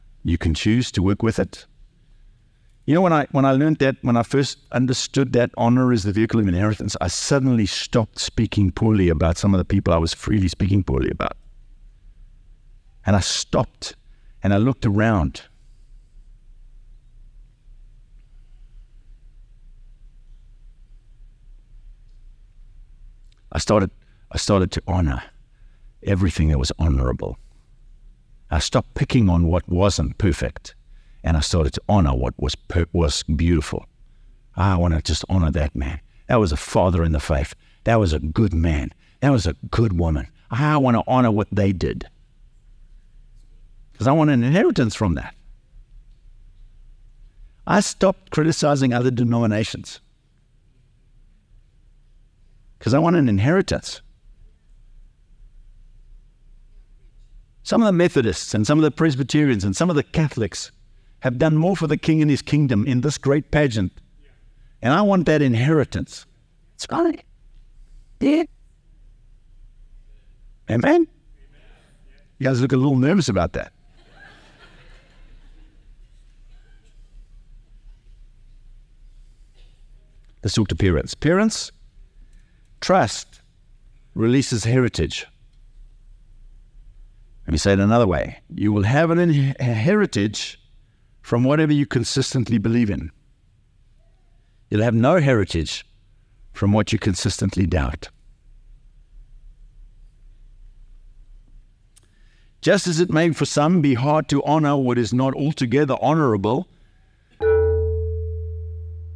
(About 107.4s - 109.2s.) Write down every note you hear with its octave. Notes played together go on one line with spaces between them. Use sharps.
E2 A4 F#6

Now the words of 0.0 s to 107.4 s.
you can choose to work with it. You know, when I when I learned that, when I first understood that honor is the vehicle of inheritance, I suddenly stopped speaking poorly about some of the people I was freely speaking poorly about. And I stopped and I looked around. I started I started to honor everything that was honorable. I stopped picking on what wasn't perfect, and I started to honor what was per- was beautiful. Ah, I want to just honor that man. That was a father in the faith. That was a good man. That was a good woman. Ah, I want to honor what they did because I want an inheritance from that. I stopped criticizing other denominations because I want an inheritance. Some of the Methodists and some of the Presbyterians and some of the Catholics have done more for the King and his kingdom in this great pageant. And I want that inheritance. It's right. Yeah. Amen? You guys look a little nervous about that. Let's talk to parents. Parents, trust releases heritage. Let me say it another way. You will have an in- a heritage from whatever you consistently believe in. You'll have no heritage from what you consistently doubt. Just as it may for some be hard to honor what is not altogether honorable,